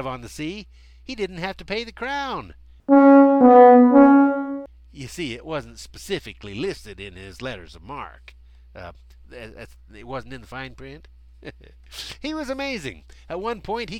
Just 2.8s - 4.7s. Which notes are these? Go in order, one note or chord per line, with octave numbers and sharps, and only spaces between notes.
C#4
B3
C#4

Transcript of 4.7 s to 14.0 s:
You see, it wasn't specifically listed in his letters of marque. Uh, it wasn't in the fine print. he was amazing. At one point, he